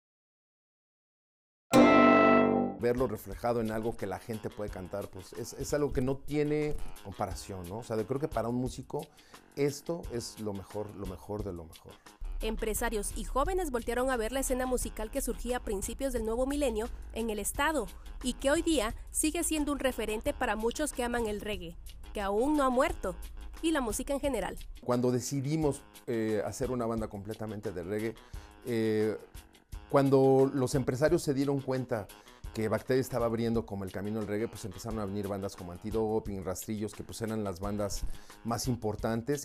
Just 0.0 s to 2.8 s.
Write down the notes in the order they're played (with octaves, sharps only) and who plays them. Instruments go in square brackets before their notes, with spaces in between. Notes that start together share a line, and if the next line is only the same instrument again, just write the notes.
[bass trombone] G1 [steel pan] B3 D4 F4 [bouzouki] C4 [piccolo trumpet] E5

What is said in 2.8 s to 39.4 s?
verlo reflejado en algo que la gente puede cantar, pues es, es, algo que no tiene comparación, ¿no? O sea, yo creo que para un músico esto es lo mejor, lo mejor de lo mejor. Empresarios y jóvenes voltearon a ver la escena musical que surgía a principios del nuevo milenio en el estado y que hoy día sigue siendo un referente para muchos que aman el reggae, que aún no ha muerto, y la música en general. Cuando decidimos eh, hacer una banda completamente de reggae, eh, cuando los empresarios se dieron cuenta que Bacteria estaba abriendo como el camino del reggae, pues empezaron a venir bandas como Antidoping, Rastrillos, que pues eran las bandas más importantes